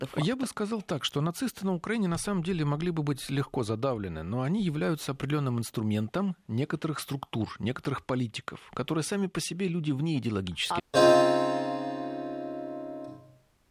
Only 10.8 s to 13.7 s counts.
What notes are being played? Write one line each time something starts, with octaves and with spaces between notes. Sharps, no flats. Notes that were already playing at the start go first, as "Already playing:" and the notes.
C#3 C4 D#4 F4